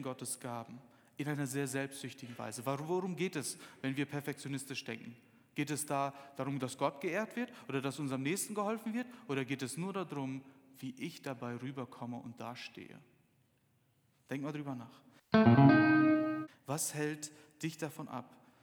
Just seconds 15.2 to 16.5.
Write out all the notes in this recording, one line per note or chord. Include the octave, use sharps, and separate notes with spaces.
A3
A#2
C#3
D#4